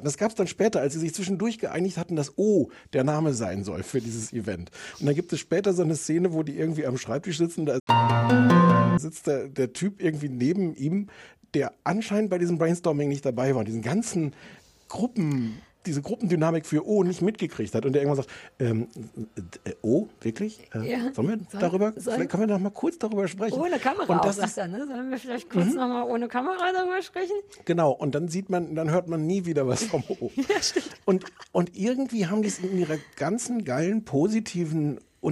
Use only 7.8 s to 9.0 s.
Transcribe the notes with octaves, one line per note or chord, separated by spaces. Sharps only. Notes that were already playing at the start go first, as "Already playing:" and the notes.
A#2 A#5
A#2
B3
F3
A#2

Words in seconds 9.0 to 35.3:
sitzt der, der Typ irgendwie neben ihm, der anscheinend bei diesem Brainstorming nicht dabei war. Diesen ganzen Gruppen, diese Gruppendynamik für O nicht mitgekriegt hat und der irgendwann sagt, ähm, äh, O, wirklich? Äh, Ja. Sollen wir darüber, soll- vielleicht können wir noch mal kurz darüber sprechen. Ohne Kamera und auch, das sagt ist, er, ne? Sollen wir vielleicht kurz Mhm. noch mal ohne Kamera darüber sprechen? Genau, und dann sieht man, dann hört man nie wieder was vom O. und, und irgendwie haben die es in ihrer ganzen geilen, positiven